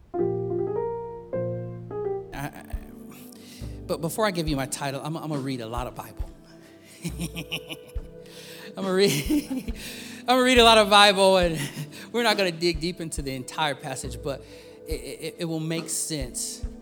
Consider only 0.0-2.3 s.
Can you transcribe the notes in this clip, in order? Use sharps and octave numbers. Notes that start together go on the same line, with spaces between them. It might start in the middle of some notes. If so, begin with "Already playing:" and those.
F4
A#2 F3 G4
F4
G4
G#4
A#4
A#2 F3 C5
G#4
G4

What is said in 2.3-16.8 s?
I, but before I give you my title, I'm, I'm gonna read a lot of Bible. I'm gonna read. I'm gonna read a lot of Bible, and we're not gonna dig deep into the entire passage, but it, it, it will make sense